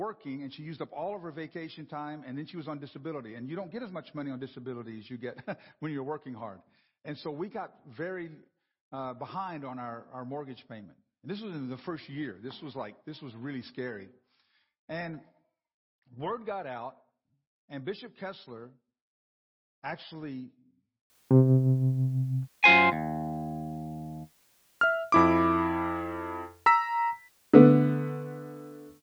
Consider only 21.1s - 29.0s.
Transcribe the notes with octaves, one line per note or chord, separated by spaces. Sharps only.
C3
F#2 F4 C5 G#5
D#2
E5 F6
F2 E4 D6
A#5 E6 B6
D3 A3 B3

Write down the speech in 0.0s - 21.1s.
working and she used up all of her vacation time and then she was on disability. And you don't get as much money on disability as you get when you're working hard. And so we got very uh, behind on our, our mortgage payment. And this was in the first year. This was like, this was really scary. And word got out and Bishop Kessler actually